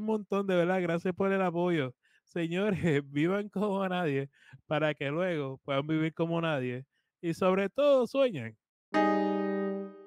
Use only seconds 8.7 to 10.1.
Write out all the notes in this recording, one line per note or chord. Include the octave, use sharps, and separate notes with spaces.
G3 D#4 G#4